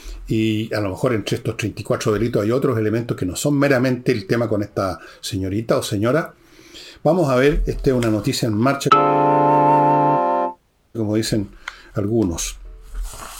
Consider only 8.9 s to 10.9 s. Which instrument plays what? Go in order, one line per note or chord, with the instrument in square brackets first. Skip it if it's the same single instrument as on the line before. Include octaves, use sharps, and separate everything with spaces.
[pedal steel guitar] D3 G#4 E6 [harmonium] G3 C4 F4 [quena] A5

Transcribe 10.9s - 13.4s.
como dicen algunos.